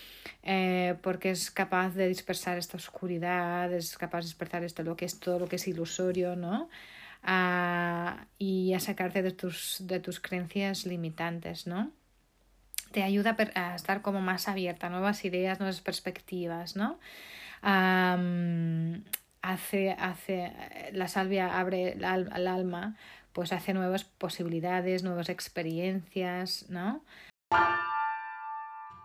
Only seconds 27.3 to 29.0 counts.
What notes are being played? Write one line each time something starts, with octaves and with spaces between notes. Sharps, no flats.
A5 B5 D6 F6 G6 A6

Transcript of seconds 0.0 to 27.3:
Eh, porque es capaz de dispersar esta oscuridad, es capaz de dispersar esto, lo que es todo lo que es ilusorio, ¿no? y a sacarte de tus, de tus creencias limitantes, ¿no? Te ayuda a estar como más abierta nuevas ideas, nuevas perspectivas, ¿no? Hace, hace, la salvia abre el, alma, pues hace nuevas posibilidades, nuevas experiencias, ¿no?